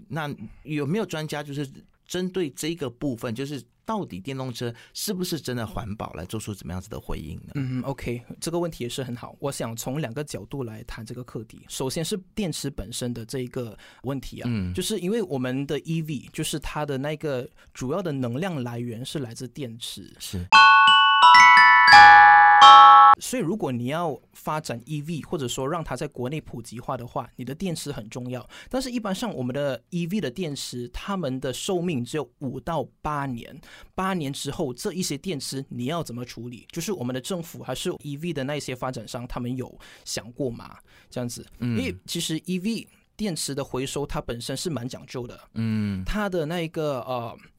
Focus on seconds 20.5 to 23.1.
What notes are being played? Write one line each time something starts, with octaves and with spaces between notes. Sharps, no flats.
A5 C#6 F#6 E7
F#7
B5 E6 F#7
B6
C#7
A6
G#6
G#5 D6 F#6 A6
G#5 C#6 E6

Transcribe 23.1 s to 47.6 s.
所以如果你要发展 EV 或者说让它在国内普及化的话，你的电池很重要。但是一般上我们的 EV 的电池，它们的寿命只有五到八年，八年之后这一些电池你要怎么？处理就是我们的政府还是 EV 的那些发展商，他们有想过吗？这样子，因为其实 EV 电池的回收它本身是蛮讲究的，嗯，它的那个呃